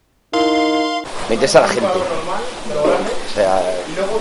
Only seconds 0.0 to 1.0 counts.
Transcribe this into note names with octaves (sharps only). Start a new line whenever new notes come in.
D#4 E4 A#4 F5 C6